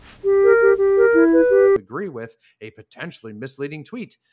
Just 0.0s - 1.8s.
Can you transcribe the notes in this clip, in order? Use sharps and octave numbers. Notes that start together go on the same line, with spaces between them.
G4
A#4
G4
G4
A#4
E4
B4
G4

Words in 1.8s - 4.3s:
agree with a potentially misleading tweet